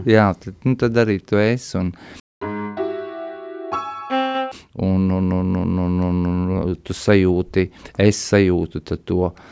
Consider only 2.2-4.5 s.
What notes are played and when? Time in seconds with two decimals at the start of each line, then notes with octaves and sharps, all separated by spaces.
2.41 G#2 G#3
2.77 E4 F#4 G4
3.72 G#5 C#6 E6
4.10 C4